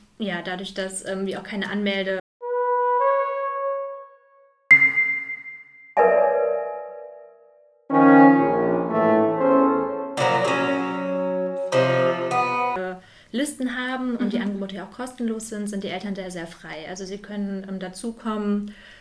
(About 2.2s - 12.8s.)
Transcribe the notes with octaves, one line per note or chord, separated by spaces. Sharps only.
B4
C#5
C7
A#4 B4 C#5 D5 E5 G#5
D#3 F3 C#4
A#1
A2 E3 A3
E2 C#4 A4 C5
A#2 F3 F#3 A#5
F#3 C#4
C3 F3 D#4
B3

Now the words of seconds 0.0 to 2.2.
ja, dadurch, dass ähm, wir auch keine